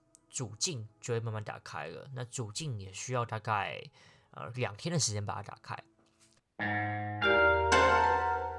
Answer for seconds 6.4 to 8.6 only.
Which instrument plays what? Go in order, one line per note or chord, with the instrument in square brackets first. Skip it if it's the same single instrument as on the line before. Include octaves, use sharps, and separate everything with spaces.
[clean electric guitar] G#2
[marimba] E2 G4 D5 [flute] A#4 [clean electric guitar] F5
[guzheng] C5 F#5 A5
[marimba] B4 A#5